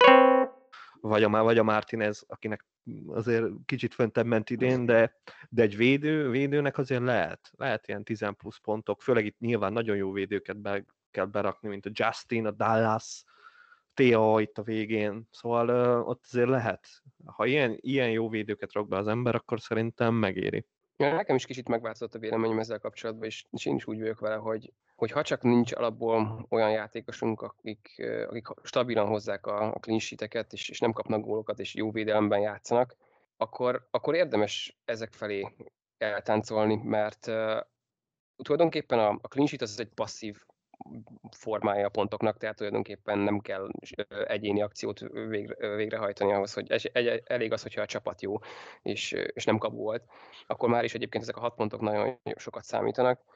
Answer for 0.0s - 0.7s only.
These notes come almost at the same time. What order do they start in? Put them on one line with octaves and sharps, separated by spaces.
B4 C#5 C4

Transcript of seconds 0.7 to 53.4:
vagy a, vagy a Martinez, akinek azért kicsit föntebb ment idén, de, de egy védő, védőnek azért lehet, lehet ilyen 10 plusz pontok, főleg itt nyilván nagyon jó védőket be kell berakni, mint a Justin, a Dallas, Tea itt a végén, szóval ott azért lehet. Ha ilyen, ilyen jó védőket rak be az ember, akkor szerintem megéri. Ja, nekem is kicsit megváltozott a véleményem ezzel kapcsolatban, és, és én is úgy vagyok vele, hogy, hogy ha csak nincs alapból olyan játékosunk, akik, akik stabilan hozzák a, a clean sheeteket, és, és nem kapnak gólokat, és jó védelemben játszanak, akkor, akkor érdemes ezek felé eltáncolni, mert uh, tulajdonképpen a, a clean sheet az egy passzív formája a pontoknak, tehát tulajdonképpen nem kell egyéni akciót végre, végrehajtani ahhoz, hogy egy, elég az, hogyha a csapat jó, és, és nem kap volt, akkor már is egyébként ezek a hat pontok nagyon sokat számítanak,